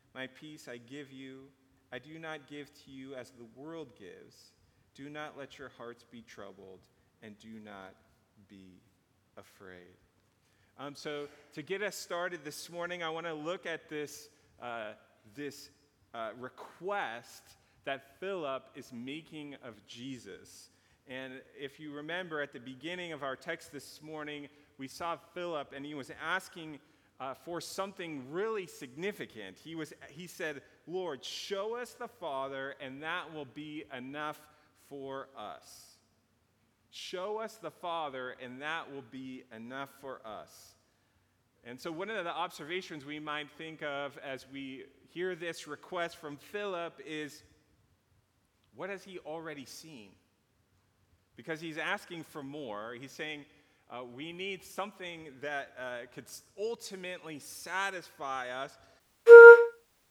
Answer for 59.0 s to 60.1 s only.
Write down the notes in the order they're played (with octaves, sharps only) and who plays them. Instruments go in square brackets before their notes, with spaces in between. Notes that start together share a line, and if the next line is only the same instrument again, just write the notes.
[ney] A#4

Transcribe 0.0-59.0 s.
my peace I give you. I do not give to you as the world gives. Do not let your hearts be troubled, and do not be afraid. Um, so, to get us started this morning, I want to look at this, uh, this uh, request that Philip is making of Jesus. And if you remember at the beginning of our text this morning, we saw Philip and he was asking uh, for something really significant. He, was, he said, Lord, show us the Father, and that will be enough for us. Show us the Father, and that will be enough for us. And so, one of the observations we might think of as we hear this request from Philip is what has he already seen? Because he's asking for more. He's saying, uh, we need something that uh, could ultimately satisfy us.